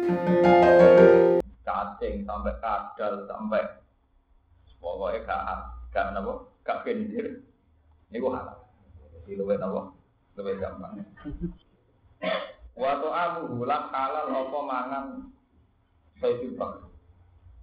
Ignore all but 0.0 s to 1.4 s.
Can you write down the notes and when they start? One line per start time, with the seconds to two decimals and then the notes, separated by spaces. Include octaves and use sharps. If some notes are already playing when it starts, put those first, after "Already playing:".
Already playing: F4
0.09 F3
0.27 F3
0.44 F3 F5 G#5
0.62 C4 C5 D#5
0.79 F3 A#4 C#5
0.97 F3 G4 A#4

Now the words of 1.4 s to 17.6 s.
cacing sampai kadal sampai pokoknya gak gak nopo gak gendir. Ini gua haram. Jadi lebih nopo lebih gampang. Waktu aku ulang halal apa mangan saya juga